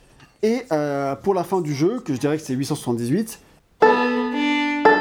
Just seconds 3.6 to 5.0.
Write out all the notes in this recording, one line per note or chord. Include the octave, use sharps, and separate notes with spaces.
B3 A4
D4
A4